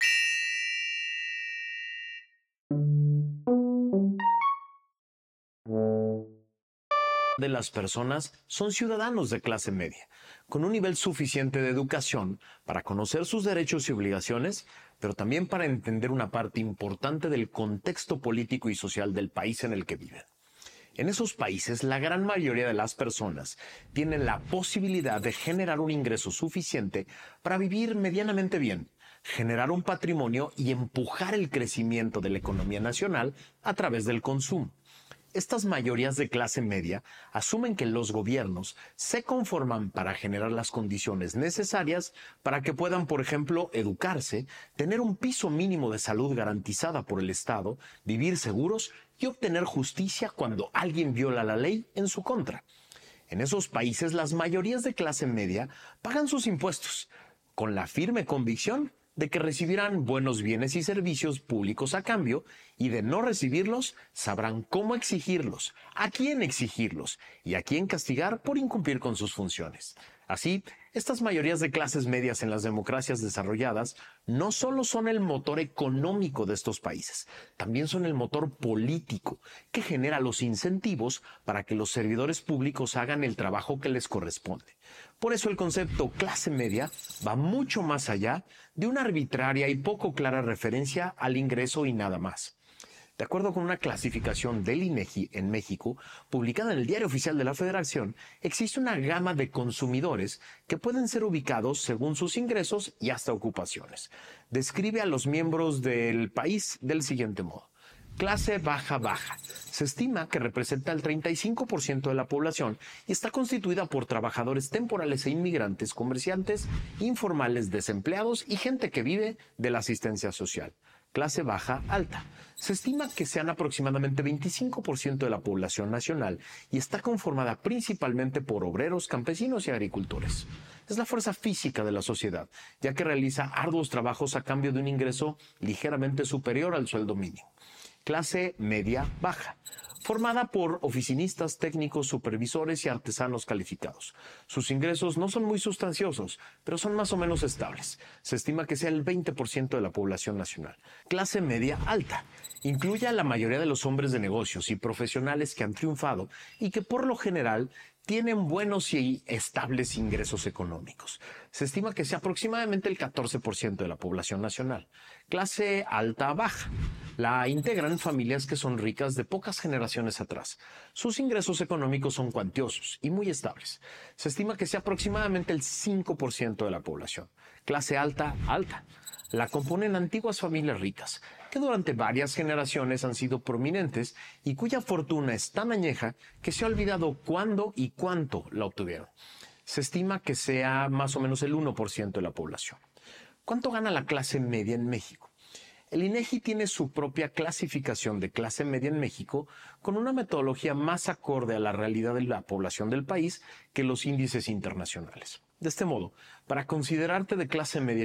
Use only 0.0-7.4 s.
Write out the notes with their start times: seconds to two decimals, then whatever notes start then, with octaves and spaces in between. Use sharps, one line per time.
0.01 A#6 B6 D7 E7 F7
2.71 D3
3.47 B3
3.93 G3
4.20 A#5
4.41 C#6
5.68 A2
6.91 D5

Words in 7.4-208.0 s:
de las personas son ciudadanos de clase media, con un nivel suficiente de educación para conocer sus derechos y obligaciones, pero también para entender una parte importante del contexto político y social del país en el que viven. En esos países, la gran mayoría de las personas tienen la posibilidad de generar un ingreso suficiente para vivir medianamente bien, generar un patrimonio y empujar el crecimiento de la economía nacional a través del consumo. Estas mayorías de clase media asumen que los gobiernos se conforman para generar las condiciones necesarias para que puedan, por ejemplo, educarse, tener un piso mínimo de salud garantizada por el Estado, vivir seguros y obtener justicia cuando alguien viola la ley en su contra. En esos países las mayorías de clase media pagan sus impuestos con la firme convicción de que recibirán buenos bienes y servicios públicos a cambio y de no recibirlos sabrán cómo exigirlos, a quién exigirlos y a quién castigar por incumplir con sus funciones. Así, estas mayorías de clases medias en las democracias desarrolladas no solo son el motor económico de estos países, también son el motor político que genera los incentivos para que los servidores públicos hagan el trabajo que les corresponde. Por eso el concepto clase media va mucho más allá de una arbitraria y poco clara referencia al ingreso y nada más. De acuerdo con una clasificación del INEGI en México, publicada en el Diario Oficial de la Federación, existe una gama de consumidores que pueden ser ubicados según sus ingresos y hasta ocupaciones. Describe a los miembros del país del siguiente modo. Clase baja baja. Se estima que representa el 35% de la población y está constituida por trabajadores temporales e inmigrantes, comerciantes, informales, desempleados y gente que vive de la asistencia social clase baja alta. Se estima que sean aproximadamente 25% de la población nacional y está conformada principalmente por obreros, campesinos y agricultores. Es la fuerza física de la sociedad, ya que realiza arduos trabajos a cambio de un ingreso ligeramente superior al sueldo mínimo. Clase media baja formada por oficinistas, técnicos, supervisores y artesanos calificados. Sus ingresos no son muy sustanciosos, pero son más o menos estables. Se estima que sea el 20% de la población nacional. Clase media alta. Incluye a la mayoría de los hombres de negocios y profesionales que han triunfado y que por lo general tienen buenos y estables ingresos económicos. Se estima que sea aproximadamente el 14% de la población nacional. Clase alta-baja. La integran familias que son ricas de pocas generaciones atrás. Sus ingresos económicos son cuantiosos y muy estables. Se estima que sea aproximadamente el 5% de la población. Clase alta-alta la componen antiguas familias ricas, que durante varias generaciones han sido prominentes y cuya fortuna es tan añeja que se ha olvidado cuándo y cuánto la obtuvieron. Se estima que sea más o menos el 1% de la población. ¿Cuánto gana la clase media en México? El INEGI tiene su propia clasificación de clase media en México con una metodología más acorde a la realidad de la población del país que los índices internacionales. De este modo, para considerarte de clase media